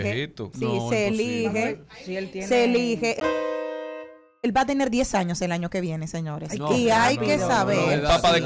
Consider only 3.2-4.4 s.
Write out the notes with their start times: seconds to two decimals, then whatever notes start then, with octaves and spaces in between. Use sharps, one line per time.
3.21 D#4 B4 C5